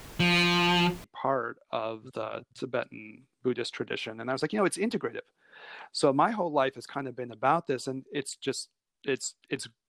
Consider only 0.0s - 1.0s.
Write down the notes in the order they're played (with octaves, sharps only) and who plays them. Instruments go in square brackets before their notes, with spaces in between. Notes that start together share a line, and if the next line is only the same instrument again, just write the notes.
[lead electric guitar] F3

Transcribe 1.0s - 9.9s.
part of the Tibetan Buddhist tradition. And I was like, you know, it's integrative. So my whole life has kind of been about this, and it's just it's it's